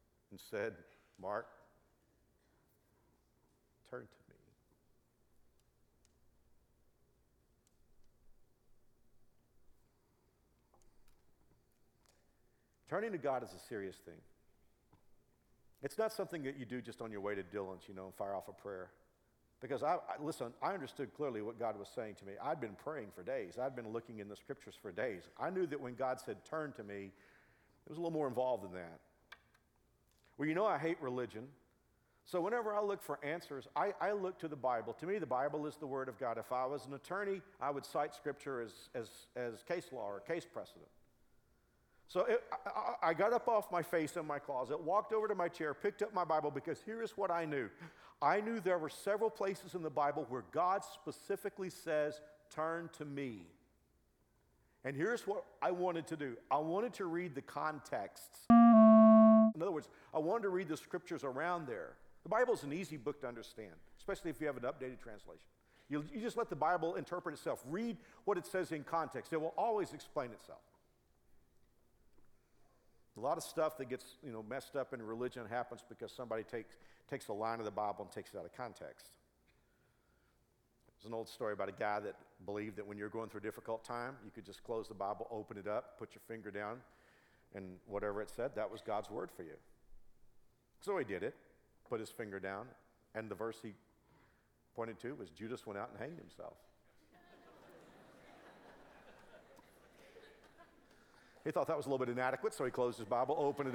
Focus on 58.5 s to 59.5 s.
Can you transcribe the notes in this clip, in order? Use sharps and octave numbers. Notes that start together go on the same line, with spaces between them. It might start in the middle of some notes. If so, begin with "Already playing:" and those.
Already playing: A#3
A3